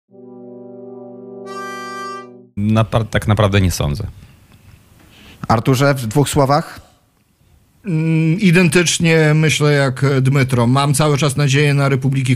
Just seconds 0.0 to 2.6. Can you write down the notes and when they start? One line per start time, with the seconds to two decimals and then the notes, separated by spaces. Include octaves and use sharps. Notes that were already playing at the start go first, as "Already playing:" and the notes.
0.11 B2 G3
1.47 G4